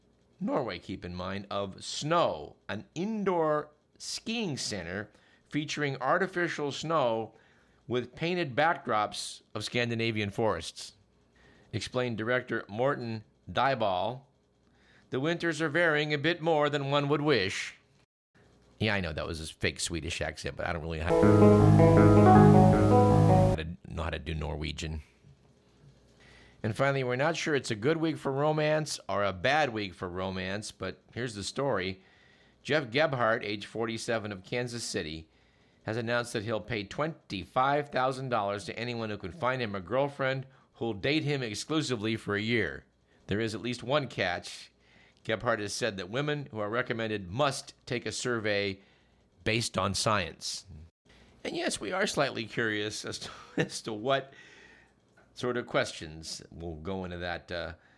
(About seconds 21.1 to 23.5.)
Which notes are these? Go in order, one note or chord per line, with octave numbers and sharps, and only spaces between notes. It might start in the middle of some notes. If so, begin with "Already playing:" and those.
Already playing: E3 A4
G#2
G#3
G#1
E3
G#2
G#3
F#4
G#1 G#4
F#3
G#2
B3
G#1
F#3